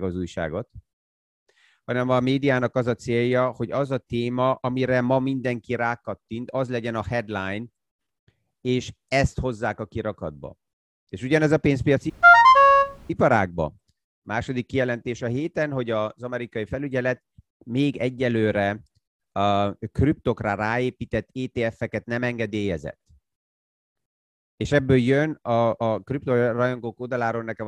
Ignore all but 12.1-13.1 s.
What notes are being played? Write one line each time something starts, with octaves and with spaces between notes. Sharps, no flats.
F5
A#5
C6
C#5